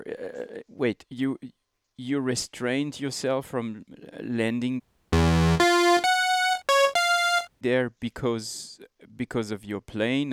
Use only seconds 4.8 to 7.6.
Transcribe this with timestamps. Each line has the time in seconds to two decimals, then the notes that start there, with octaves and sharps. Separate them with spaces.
5.12 E2
5.60 F4
6.04 F#5
6.69 C#5
6.95 F5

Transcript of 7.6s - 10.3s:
there because because of your plane